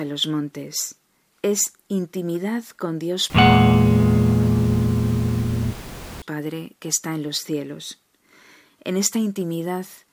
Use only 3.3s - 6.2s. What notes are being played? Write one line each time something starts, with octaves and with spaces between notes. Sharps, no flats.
E2 A#2 G#3 F#5